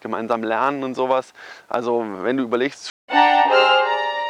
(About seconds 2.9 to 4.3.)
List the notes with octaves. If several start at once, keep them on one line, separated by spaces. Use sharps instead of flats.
D4 F#5 G5 A5 A#5
G4 G#4 C5 D#5 E6 F6
D5 A#5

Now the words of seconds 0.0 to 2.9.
gemeinsame Lernen und sowas. Also wenn du überlegst,